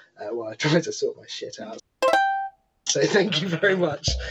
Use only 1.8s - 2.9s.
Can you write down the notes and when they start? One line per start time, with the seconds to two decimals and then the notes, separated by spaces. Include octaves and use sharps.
2.02 C5
2.08 E5
2.13 G5